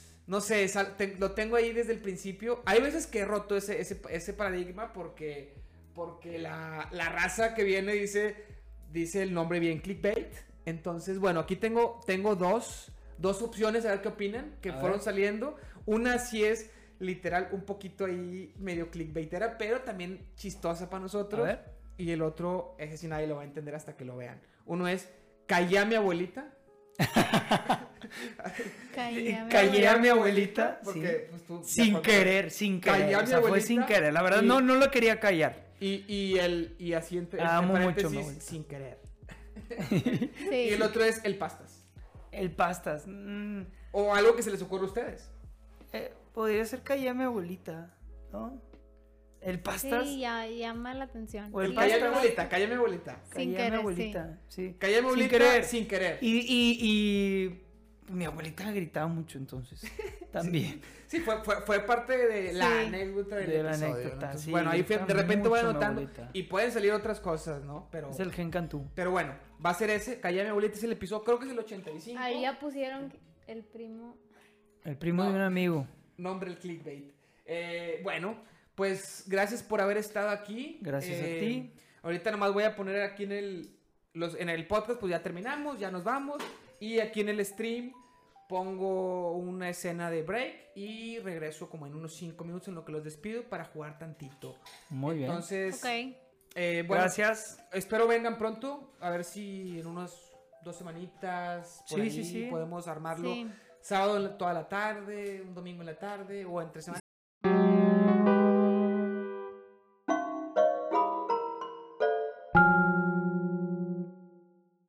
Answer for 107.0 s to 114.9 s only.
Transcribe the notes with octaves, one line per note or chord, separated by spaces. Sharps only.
F#3 G#3 G4
F#4
G4 B4
C#4 D#4 F#4 E5 F5 C#6
B4 C#5 D#5 F5 C#6
E4 G4 G#4 F5 B5 D#6
A#4 A#5 C6
C6
A4 C5 D5 F5
F3 F#3 G#5 F6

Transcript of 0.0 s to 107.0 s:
no sé, sal- te- lo tengo ahí desde el principio. Hay veces que he roto ese, ese, ese paradigma porque, porque la, la raza que viene dice, dice el nombre bien clickbait. Entonces, bueno, aquí tengo, tengo dos, dos opciones, a ver qué opinan, que A fueron ver. saliendo. Una sí es literal un poquito ahí medio clickbaitera, pero también chistosa para nosotros. A ver. Y el otro, ese sí nadie lo va a entender hasta que lo vean. Uno es, callé a mi abuelita. Callé a mi Callé a mi abuelita, abuelita, porque, sí. pues, tú- Sin querer, sin querer. a O fue sin querer. La verdad, y- no, no lo quería callar. Y, y el y así entre, entre Amo mucho sin querer. Sí. Y el otro es el pastas. El pastas. mm, O algo que se les ocurra a ustedes. eh, podría ser callé a mi abuelita, ¿no? El pastas. Sí, ya llama la atención. O el Sí, Calla a mi pastas. abuelita, mi abuelita. Sin Callé a mi querer, abuelita, sí. Calla a mi Sin abuelita querer. sin querer. Y, y, y mi abuelita gritaba mucho entonces. También. Sí, fue, fue, fue parte de la Sí. anécdota del De la episodio, anécdota, ¿no? Entonces, sí, bueno, ahí fue- de repente voy anotando abuelita. y pueden salir otras cosas, ¿no? Pero, Es el gen cantú. pero bueno, va a ser ese. Mi abuelita es el episodio, creo que es el 85. Ahí ya pusieron el primo. El primo de un amigo. Nombre el clickbait. Eh, bueno, pues gracias por haber estado aquí. Gracias a Eh, ti. Ahorita nomás voy a poner aquí en el, los, en el podcast, pues ya terminamos, ya nos vamos. Y aquí en el stream pongo una escena de break y regreso como en unos 5 minutos en lo que los despido para jugar tantito. Muy bien. Entonces, Ok. eh, bueno, Gracias. espero vengan pronto. A ver si en unas dos semanitas por Sí, ahí sí, sí. podemos armarlo. Sábado toda la tarde, un domingo en la tarde o entre semana.